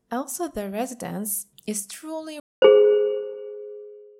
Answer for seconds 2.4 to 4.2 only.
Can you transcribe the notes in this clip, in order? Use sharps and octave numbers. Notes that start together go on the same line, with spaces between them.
G#4 C5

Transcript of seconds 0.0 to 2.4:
Also, the residence is truly